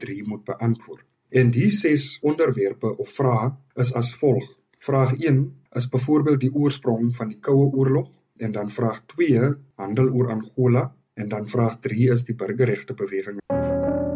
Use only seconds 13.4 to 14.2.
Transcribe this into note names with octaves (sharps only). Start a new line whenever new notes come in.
E2 B2 G3 C#4
C#4
C#4
D4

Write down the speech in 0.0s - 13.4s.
3 moet beantwoord. En die 6 onderwerpe of vrae is as volg: Vraag 1 is byvoorbeeld die oorsprong van die Koue Oorlog en dan vraag 2 handel oor Angola en dan vraag 3 is die burgerregte beweging